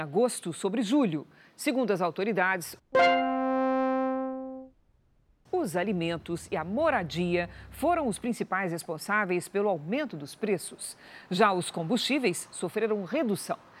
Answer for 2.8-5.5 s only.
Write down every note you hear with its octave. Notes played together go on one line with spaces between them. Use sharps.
C4 C5 F5